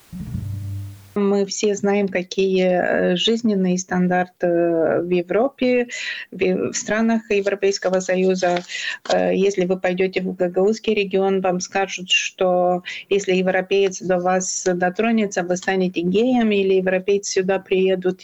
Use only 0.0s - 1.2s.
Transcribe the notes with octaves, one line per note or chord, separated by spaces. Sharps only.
F#3
D3
C3
G2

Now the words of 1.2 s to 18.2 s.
мы все знаем, какие э, жизненные стандарты э, в Европе, в странах Европейского Союза. Если вы пойдете в Гагаузский регион, вам скажут, что если европеец до вас дотронется, вы станете геем, или европейцы сюда приедут